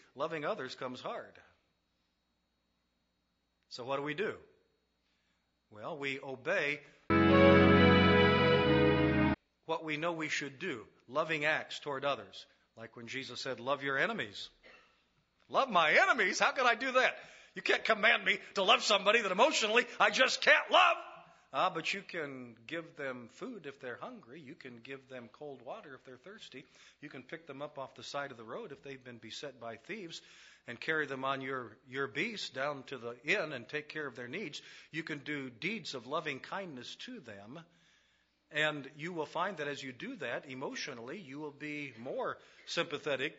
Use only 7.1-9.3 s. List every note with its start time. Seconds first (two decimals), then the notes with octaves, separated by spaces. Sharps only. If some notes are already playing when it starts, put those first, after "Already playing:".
Already playing: F#2 C#3 G#3 B3 E4
7.30 C#5
7.74 B4
8.63 E2 C#3 G#3 D#4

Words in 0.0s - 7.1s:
Loving others comes hard. So what do we do? Well, we obey